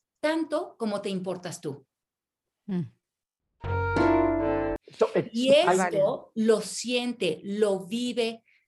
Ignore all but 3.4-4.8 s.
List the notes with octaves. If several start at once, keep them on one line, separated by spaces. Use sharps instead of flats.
F#1 A#4
D4 E4 F4 C#5
D3 C4